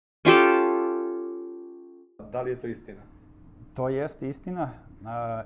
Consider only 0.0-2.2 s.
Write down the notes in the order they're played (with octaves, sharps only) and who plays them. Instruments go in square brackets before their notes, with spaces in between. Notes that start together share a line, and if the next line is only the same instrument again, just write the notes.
[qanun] C#4 F4 G4 A4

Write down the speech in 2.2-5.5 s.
da li je to istina? To jeste istina a,